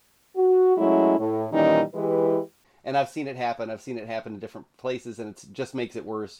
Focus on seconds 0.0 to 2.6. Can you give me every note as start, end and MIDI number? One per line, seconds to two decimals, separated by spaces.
0.37 0.75 66
0.77 1.19 54
0.77 1.19 56
0.77 1.19 57
0.77 1.19 61
0.77 1.19 64
1.19 1.46 45
1.52 1.81 46
1.52 1.81 51
1.52 1.81 52
1.52 1.81 55
1.52 1.81 61
1.52 1.81 63
1.95 2.39 52
1.95 2.39 56
1.95 2.39 64
1.95 2.39 67
1.95 2.39 71